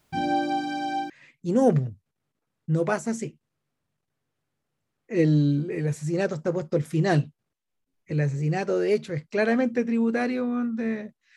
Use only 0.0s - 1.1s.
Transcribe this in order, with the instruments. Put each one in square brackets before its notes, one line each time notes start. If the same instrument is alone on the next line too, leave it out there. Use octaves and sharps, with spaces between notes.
[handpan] F3 B3 D4 [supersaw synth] G5